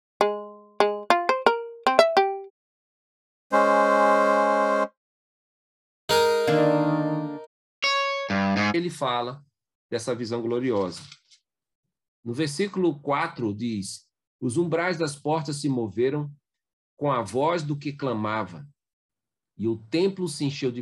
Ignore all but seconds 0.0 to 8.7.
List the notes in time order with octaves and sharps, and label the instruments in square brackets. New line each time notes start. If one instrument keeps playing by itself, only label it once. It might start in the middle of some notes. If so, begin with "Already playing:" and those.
[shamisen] G#3
G#3
F4
C5
A#4
C4
E5
G4
[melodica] G#3 C#4 C5
[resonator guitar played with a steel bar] G#3 [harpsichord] D#4 A#4 D#6
[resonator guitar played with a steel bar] D3 A#3 D4 [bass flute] D#3
[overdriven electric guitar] C#5
G2
G#2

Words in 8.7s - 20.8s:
ele fala dessa visão gloriosa. No versículo 4 diz: Os umbrais das portas se moveram com a voz do que clamava, e o templo se encheu de